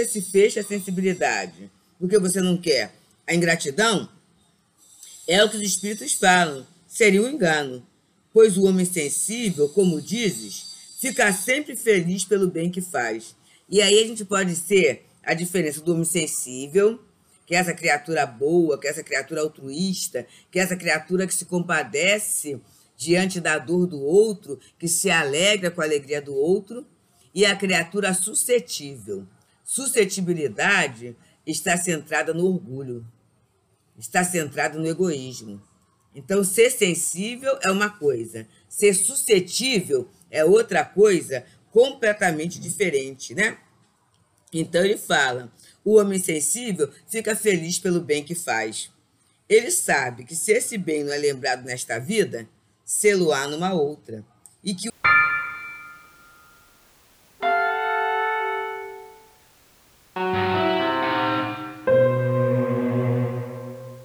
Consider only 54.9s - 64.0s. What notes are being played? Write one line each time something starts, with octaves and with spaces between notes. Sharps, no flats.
D#6 F6 A6 C7 D7
G4 A4 F5 F#5
F#3
G2
E4
C3
D#4 F#5
B2 C5